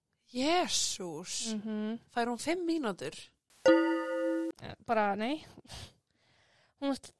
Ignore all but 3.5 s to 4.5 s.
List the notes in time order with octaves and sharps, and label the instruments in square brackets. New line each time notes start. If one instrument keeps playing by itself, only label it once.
[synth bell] E4 C5